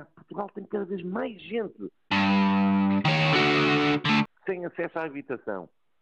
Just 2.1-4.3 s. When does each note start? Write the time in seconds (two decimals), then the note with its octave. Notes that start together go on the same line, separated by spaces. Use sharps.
2.12 G2
3.05 D#3 C#5
3.33 D3 F#4
4.05 D3 A3